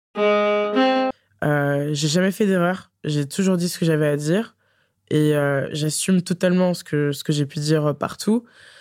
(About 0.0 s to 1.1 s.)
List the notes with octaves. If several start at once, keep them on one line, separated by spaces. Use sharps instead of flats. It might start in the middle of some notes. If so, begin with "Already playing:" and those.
G#3
C4